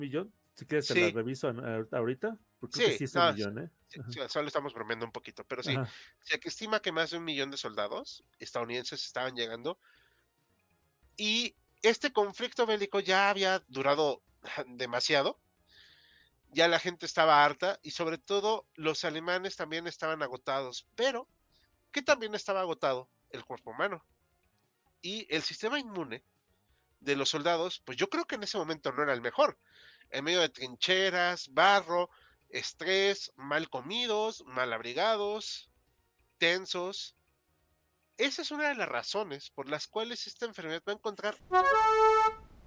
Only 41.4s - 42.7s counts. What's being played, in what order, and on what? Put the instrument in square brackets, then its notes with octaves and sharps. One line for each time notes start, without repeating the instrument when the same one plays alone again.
[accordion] F#4
C#5
A4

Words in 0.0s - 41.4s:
millón. Si quieres te Sí. la reviso ahorita, porque creo Sí, que sí es no, un millón, ¿eh? Sí, Ajá. sí, solo estamos bromeando un poquito, pero sí, Ajá. se estima que más de un millón de soldados estadounidenses estaban llegando y este conflicto bélico ya había durado demasiado, ya la gente estaba harta y sobre todo los alemanes también estaban agotados, pero que también estaba agotado el cuerpo humano. Y el sistema inmune de los soldados, pues yo creo que en ese momento no era el mejor. En medio de trincheras, barro, estrés, mal comidos, mal abrigados, tensos. Esa es una de las razones por las cuales esta enfermedad va a encontrar